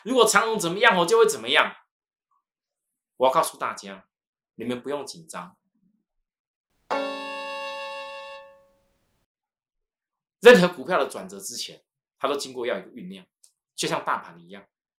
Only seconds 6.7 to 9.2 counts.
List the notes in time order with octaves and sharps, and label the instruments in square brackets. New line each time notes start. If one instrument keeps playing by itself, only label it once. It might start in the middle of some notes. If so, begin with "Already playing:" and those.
[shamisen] G3 A3 C#4 [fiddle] C#5 A5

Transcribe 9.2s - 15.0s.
任何股票的转折之前，它都经过要一个酝酿，就像大盘一样。